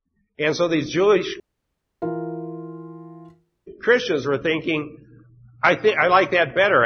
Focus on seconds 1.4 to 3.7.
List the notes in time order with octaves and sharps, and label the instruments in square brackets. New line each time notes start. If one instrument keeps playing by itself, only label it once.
[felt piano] E3 F4 A#4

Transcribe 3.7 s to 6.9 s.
Christians were thinking, I think, I like that better.